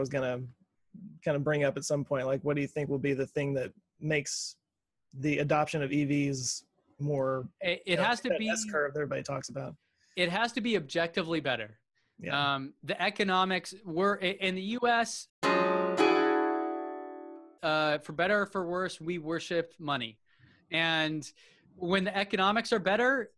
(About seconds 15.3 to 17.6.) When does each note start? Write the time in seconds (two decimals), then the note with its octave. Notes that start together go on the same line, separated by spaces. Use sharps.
15.43 F3 F#3 G#3 C#4
15.97 D4 E4 F#4 G#4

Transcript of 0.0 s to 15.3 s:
was gonna kind of bring up at some point. Like, what do you think will be the thing that makes the adoption of EVs more? It, it has know, to be S curve everybody talks about. It has to be objectively better. Yeah. Um, the economics were in the U.S.